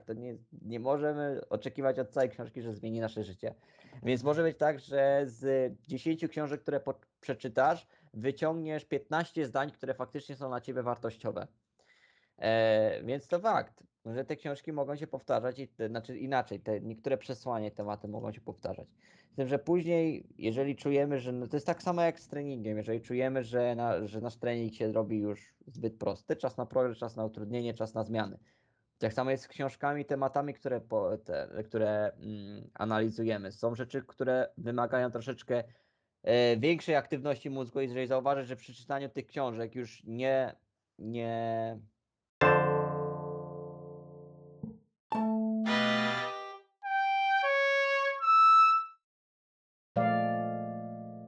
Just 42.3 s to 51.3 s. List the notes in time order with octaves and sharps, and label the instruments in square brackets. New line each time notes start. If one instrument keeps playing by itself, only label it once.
[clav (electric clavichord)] F2 D3 C5 A5
[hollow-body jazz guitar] A3 A5
[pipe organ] B2 F5 A6 [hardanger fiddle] G4 [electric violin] B4 D#5
[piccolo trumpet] G5
C#5
E6
[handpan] A#2 F3 G#3 A3 D5 F5